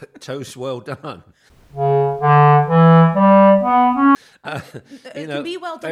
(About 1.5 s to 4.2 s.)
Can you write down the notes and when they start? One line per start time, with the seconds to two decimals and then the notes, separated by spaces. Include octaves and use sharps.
1.72 C#3
2.20 D3
2.67 E3
3.15 G3
3.63 B3
3.94 C#4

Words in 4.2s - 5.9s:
Uh, it can be well done.